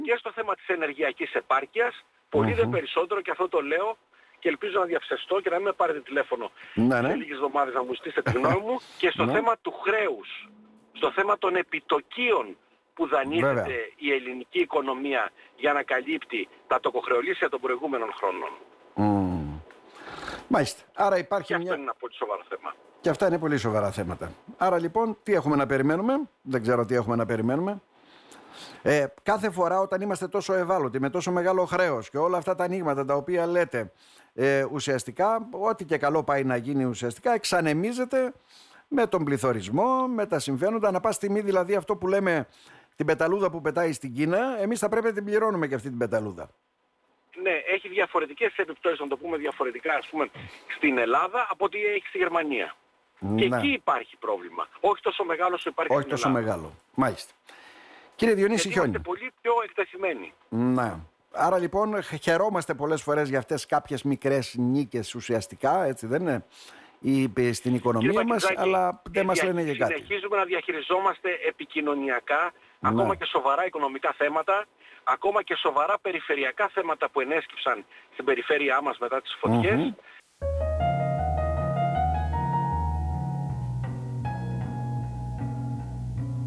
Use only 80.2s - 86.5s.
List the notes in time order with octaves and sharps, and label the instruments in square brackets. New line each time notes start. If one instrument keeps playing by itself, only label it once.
[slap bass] D#2 [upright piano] C#5
[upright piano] D#5
[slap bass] C#3 F3 [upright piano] F5
[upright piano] D#5
[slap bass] D#2 [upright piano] F#5
[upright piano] D#5
[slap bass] C#3 F3 [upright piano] D#5
[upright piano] F5
[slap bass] D#2 [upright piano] F#5
[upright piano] G#5
[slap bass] C#3 F3 [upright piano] A#5
[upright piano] A#5
[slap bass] D#2
C#3 F3
B1
B2 A#3 C#4
[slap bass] B1 [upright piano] G#5
[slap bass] B2 A#3 C#4
B1
B2 A#3 C#4
B1
B2 A#3 C#4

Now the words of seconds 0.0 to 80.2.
και στο θέμα της ενεργειακής επάρκειας, πολύ δε περισσότερο και αυτό το λέω και ελπίζω να διαφσεστώ και να μην με πάρετε τηλέφωνο Ναι, ναι. σε λίγες εβδομάδες να μου ζητήσετε τη γνώμη μου και στο Ναι. θέμα του χρέους, στο θέμα των επιτοκίων που δανείζεται Βέβαια. η ελληνική οικονομία για να καλύπτει τα τοκοχρεωλήσια των προηγούμενων χρόνων. Μμμ. Μάλιστα. Άρα Και υπάρχει αυτό μια... είναι ένα πολύ σοβαρό θέμα. Και αυτά είναι πολύ σοβαρά θέματα. Άρα λοιπόν, τι έχουμε να περιμένουμε; Δεν ξέρω τι έχουμε να περιμένουμε. Ε, κάθε φορά όταν είμαστε τόσο ευάλωτοι, με τόσο μεγάλο χρέος και όλα αυτά τα ανοίγματα τα οποία λέτε, ε, ουσιαστικά, ό,τι και καλό πάει να γίνει ουσιαστικά, εξανεμίζεται με τον πληθωρισμό, με τα συμβαίνοντα. Να πας στιγμή δηλαδή αυτό που λέμε την πεταλούδα που πετάει στην Κίνα, εμείς θα πρέπει να την πληρώνουμε και αυτή την πεταλούδα. Ναι, έχει διαφορετικές επιπτώσεις, να το πούμε διαφορετικά, ας πούμε, στην Ελλάδα από ό,τι έχει στη Γερμανία. Και Ναι. εκεί υπάρχει πρόβλημα. Όχι τόσο μεγάλο όσο υπάρχει Όχι στην τόσο Ελλάδα. μεγάλο. Μάλιστα. Κύριε Διονύση Γιατί Χιόνι. είμαστε πολύ πιο εκτεθειμένοι. Ναι. Άρα λοιπόν χαιρόμαστε πολλές φορές για αυτές κάποιες μικρές νίκες ουσιαστικά, έτσι δεν είναι, ή στην οικονομία Κύριε μας, Πακετζάκη, αλλά δεν μας δια- λένε για κάτι. Συνεχίζουμε να διαχειριζόμαστε επικοινωνιακά, Ναι. ακόμα και σοβαρά οικονομικά θέματα, ακόμα και σοβαρά περιφερειακά θέματα που ενέσκυψαν στην περιφέρειά μας μετά τις φωτιες Μμμ.